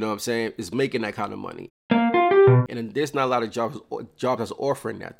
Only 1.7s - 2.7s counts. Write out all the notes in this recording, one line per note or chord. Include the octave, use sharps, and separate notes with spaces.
A#3
F4
G4
B2